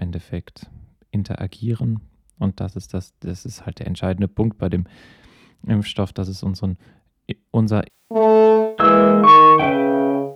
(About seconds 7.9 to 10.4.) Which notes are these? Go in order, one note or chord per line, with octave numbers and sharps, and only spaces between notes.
A3
E3 G#3 A#3 E6
D#3 C#6
C#3 B4 E5 G5